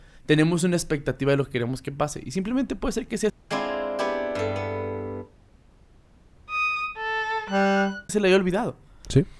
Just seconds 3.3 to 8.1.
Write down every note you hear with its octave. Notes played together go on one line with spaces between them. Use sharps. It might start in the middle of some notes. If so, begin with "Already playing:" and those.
G#3 C4 D4 E4 F4
B3 D4 E4 G4
G2 A4
B3
D#6
A4
G3 F#6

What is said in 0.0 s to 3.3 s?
Tenemos una expectativa de lo que queremos que pase y simplemente puede ser que sea